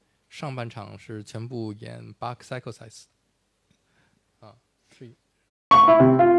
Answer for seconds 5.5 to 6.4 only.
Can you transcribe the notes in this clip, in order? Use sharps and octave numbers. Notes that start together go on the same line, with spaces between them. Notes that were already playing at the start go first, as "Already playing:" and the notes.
C#6
E4
C3
F4